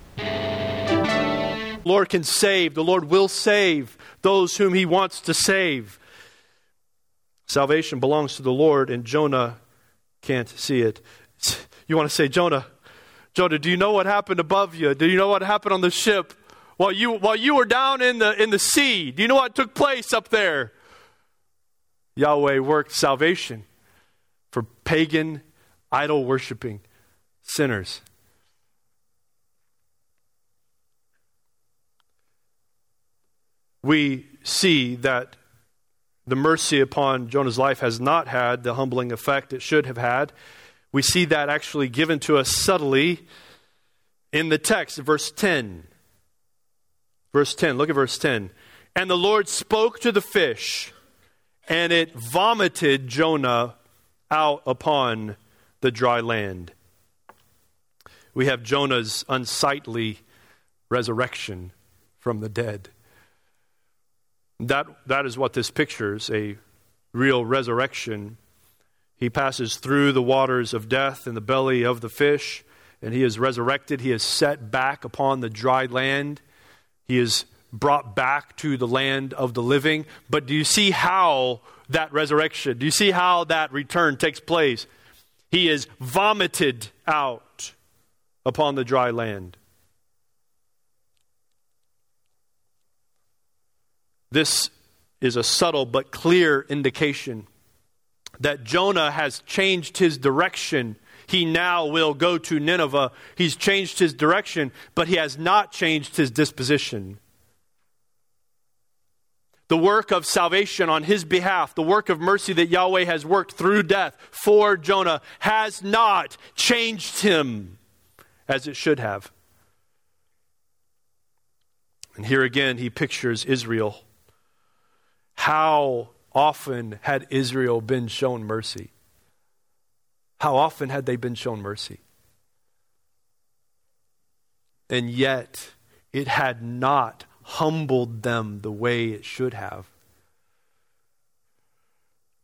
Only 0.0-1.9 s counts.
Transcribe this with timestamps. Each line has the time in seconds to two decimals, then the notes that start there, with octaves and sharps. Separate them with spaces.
0.19 G2 C3 G#3 A3
0.87 E4 G4 D5
1.04 A2 D#3 G3 A3 D4 E5